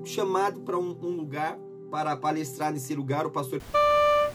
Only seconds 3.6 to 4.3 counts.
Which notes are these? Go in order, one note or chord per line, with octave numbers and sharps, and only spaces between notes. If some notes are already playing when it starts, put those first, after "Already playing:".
D5